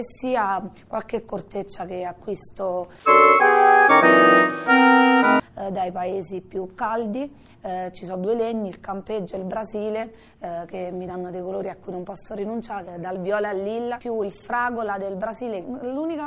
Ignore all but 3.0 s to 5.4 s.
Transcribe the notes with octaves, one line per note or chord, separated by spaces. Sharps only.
F#2 D4 A4 C6 C#6 E6
B3 G4 G#4 G5 G#5
A2 D#3 C#4 A#5 C#6 D6
A#2 E3 F#3 C4 D#4
B3 C4 A#4
D#3 G#3 A3 C4 A#4 B4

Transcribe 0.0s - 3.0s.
e sia qualche corteccia che acquisto